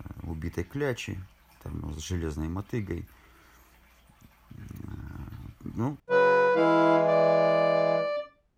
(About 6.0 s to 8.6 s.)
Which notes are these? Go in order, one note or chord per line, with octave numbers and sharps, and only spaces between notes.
C#3 F#3 B4
E3 G#3 E4 F5
D5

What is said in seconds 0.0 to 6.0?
убитой кляче, там с железной мотыгой. Ну,